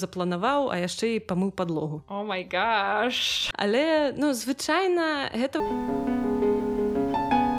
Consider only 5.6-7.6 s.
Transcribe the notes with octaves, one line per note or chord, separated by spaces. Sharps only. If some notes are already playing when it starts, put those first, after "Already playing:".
Already playing: G#3 A5
B3
C#3
B3
G#3
G#3
G#3
G#3
C#3
C#3 A5
B3 G#5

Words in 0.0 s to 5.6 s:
запланаваў а яшчэ і памыў подлогу о май гаш! Але ну звычайна гэта